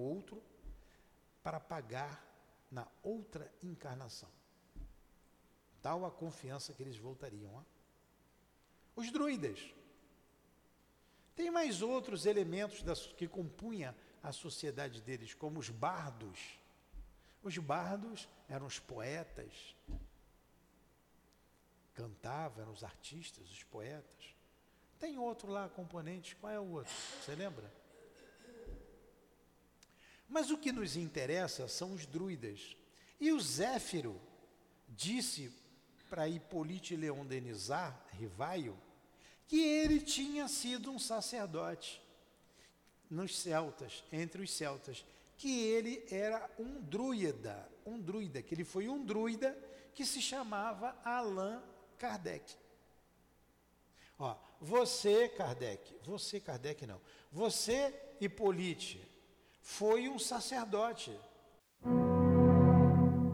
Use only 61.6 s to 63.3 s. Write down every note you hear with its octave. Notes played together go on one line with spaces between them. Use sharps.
F#2 C#3 F3 B3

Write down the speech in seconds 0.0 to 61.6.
outro para pagar na outra encarnação. Tal a confiança que eles voltariam. Ó. Os druidas. Tem mais outros elementos das, que compunham a sociedade deles, como os bardos. Os bardos eram os poetas, cantavam, eram os artistas, os poetas. Tem outro lá, componente, qual é o outro? Você lembra? Mas o que nos interessa são os druidas. E o Zéfiro disse para Hipólite Leon Denizar, Rivaio, que ele tinha sido um sacerdote nos celtas, entre os celtas, que ele era um druida, um druida, que ele foi um druida que se chamava Allan Kardec. Ó, você, Kardec, você, Kardec não, você, Hipólite, foi um sacerdote,